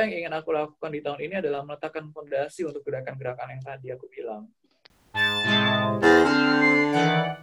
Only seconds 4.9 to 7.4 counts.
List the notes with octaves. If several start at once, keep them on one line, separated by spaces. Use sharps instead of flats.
G#2 A5 A6
A2 C3 G#3
E2 C5 A6 A#6
D3 C4 F6
C7
D#3 E3 D5 F#5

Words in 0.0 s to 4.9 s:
yang ingin aku lakukan di tahun ini adalah meletakkan fondasi untuk gerakan-gerakan yang tadi aku bilang.